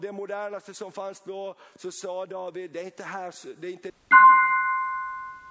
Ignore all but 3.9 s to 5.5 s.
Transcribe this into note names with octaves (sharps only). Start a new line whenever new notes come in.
C6 F#6 C7